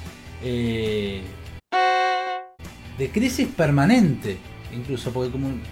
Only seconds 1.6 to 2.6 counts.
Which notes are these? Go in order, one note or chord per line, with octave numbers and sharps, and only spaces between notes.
F#4 C5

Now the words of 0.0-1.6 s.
eh,